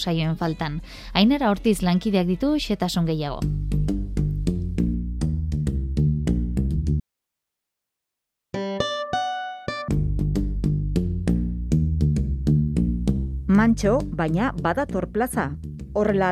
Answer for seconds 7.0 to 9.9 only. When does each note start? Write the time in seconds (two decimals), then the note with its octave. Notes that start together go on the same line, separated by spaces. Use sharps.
8.54 G3
8.80 D5
9.13 F#5
9.68 D5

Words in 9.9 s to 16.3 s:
Mantxo, baina badator plaza. Horrela